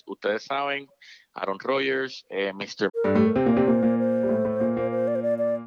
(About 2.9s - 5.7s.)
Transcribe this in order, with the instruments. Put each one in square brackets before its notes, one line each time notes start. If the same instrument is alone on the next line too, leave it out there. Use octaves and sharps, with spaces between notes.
[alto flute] A#4
[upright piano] G2 G3 [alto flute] A4
[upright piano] A2 A3 [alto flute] G4
[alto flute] A#4
[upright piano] C3 C4 [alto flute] C5
[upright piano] A#2 A#3
[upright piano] C3 C4 [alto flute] D5
[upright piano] A#2 A#3 [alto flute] C5
[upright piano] A#2 A#3
[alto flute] C5
[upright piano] G3
A2 A3
A2 A3
A#2 A#3
A#2 A#3
[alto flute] C5
D5
C5
D5
D5